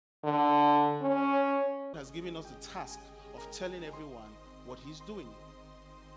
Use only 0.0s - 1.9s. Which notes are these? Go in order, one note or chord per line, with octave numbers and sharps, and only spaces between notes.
D3
C#4